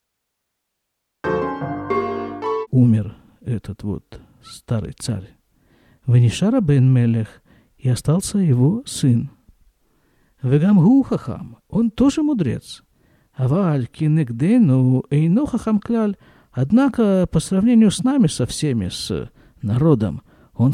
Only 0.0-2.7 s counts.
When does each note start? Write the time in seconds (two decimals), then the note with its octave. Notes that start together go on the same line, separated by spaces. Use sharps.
1.24 D#2 F#3 A4 C5 G6
1.42 C#4 C6
1.61 G1
1.90 A#3 F4 G4
2.42 A4 B5 C#6